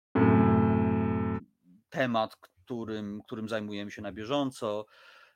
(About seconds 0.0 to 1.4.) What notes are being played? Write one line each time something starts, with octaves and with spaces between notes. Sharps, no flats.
F#2 A2 C3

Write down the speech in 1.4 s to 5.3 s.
temat, którym, którym zajmujemy się na bieżąco.